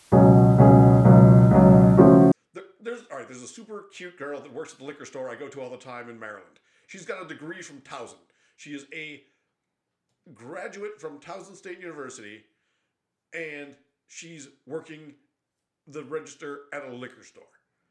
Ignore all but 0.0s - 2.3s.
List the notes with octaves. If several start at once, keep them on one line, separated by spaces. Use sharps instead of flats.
C#2 B2 F#3 C#4 G#4
C#2 B2 F#3 C#4 G#4
C#2 B2 F#3
C#2 B2 F#3
C#3 F3 A3 C#4 F#4